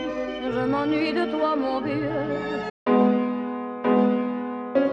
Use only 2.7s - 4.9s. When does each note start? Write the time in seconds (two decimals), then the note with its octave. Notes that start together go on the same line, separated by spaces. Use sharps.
2.86 G#3 B3
3.84 G#3 B3
4.75 C#4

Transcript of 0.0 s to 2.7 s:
je m'ennuie de toi, mon vieux,